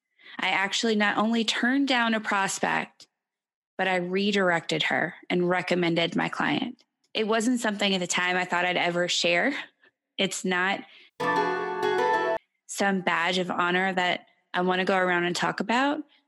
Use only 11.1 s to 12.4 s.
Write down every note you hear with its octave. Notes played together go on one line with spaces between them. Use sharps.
D3 F3 A3 D4 A4 B4
F#4 G#4
F#4 G#4
A4 B4
E4 F#4